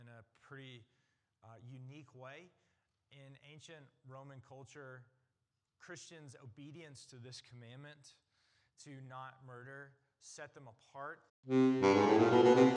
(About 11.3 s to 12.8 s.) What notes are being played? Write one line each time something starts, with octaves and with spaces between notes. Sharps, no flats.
C3
G2
G#2
A2
A#2
B2
B2
C3